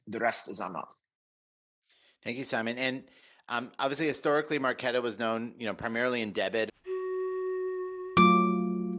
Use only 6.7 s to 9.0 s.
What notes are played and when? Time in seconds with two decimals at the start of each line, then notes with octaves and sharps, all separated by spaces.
6.86 F#4
8.17 F#3 A3 F4 D6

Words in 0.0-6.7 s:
the rest is us. Thank you, Simon. And um, obviously, historically, Marqeta was known, you know, primarily in debit,